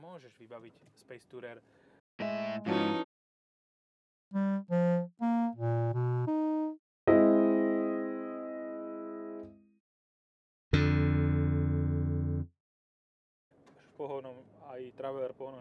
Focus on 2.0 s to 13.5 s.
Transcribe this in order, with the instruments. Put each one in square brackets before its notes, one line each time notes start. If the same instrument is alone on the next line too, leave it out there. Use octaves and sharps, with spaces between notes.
[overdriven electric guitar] A2 E5 [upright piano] G#3
[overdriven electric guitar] G#2 [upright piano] F3 F#4 [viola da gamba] C#4 D#4 [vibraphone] E4 B4 A5
[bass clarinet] G3
F3
A#3
A#2
B2
D#4
[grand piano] G#3 C4 E4 D#5
[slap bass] F2 D3